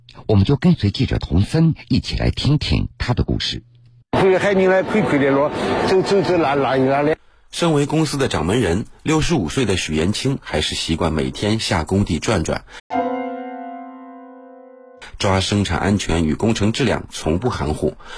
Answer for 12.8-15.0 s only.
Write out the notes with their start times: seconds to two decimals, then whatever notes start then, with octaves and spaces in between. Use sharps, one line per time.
12.90 B3 C4 F5 F#5 A5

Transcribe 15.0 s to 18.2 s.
抓生产安全与工程质量，从不含糊。